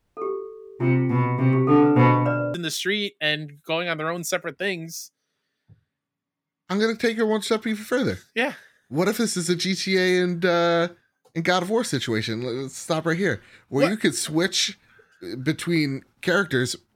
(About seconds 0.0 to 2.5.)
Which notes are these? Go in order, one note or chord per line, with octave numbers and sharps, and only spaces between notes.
A4
G4
C3 F4
B2
C3 G4
G4
D3 A4
B4
B2 C5
B4 D5